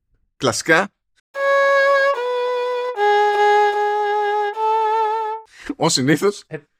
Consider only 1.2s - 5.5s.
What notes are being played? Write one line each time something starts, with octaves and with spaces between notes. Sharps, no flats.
C#5
B4
G#4
G#4
G#4
A4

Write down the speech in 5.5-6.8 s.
ως συνήθως. Ε,